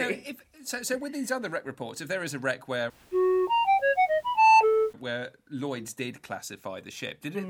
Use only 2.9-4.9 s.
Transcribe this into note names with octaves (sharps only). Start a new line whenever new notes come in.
F#4
A#5
G5
C#5
F#5
D#5
B5
A5
A4